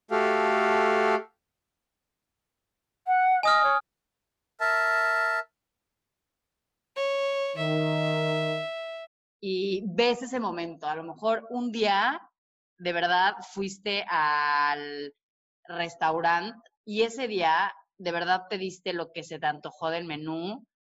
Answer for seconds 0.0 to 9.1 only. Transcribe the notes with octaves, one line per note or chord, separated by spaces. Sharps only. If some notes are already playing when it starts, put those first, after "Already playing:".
A3 F#4 G4 A4 F5
F#5
D#5 G#5 D#6 F6
C#5
A#4 E5 A5
C#5
D#3 E5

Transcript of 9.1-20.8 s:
y ves ese momento. A lo mejor un día, de verdad, fuiste al restaurante y ese día, de verdad, pediste lo que se te antojó del menú